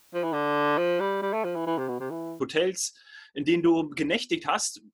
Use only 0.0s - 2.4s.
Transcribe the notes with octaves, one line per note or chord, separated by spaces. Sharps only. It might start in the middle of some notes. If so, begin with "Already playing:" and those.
F3
E3
D3
F3
G3
G3
A3
F3
E3
E3
C3
B2
C3
E3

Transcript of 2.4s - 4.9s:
Hotels, in denen du genächtigt hast.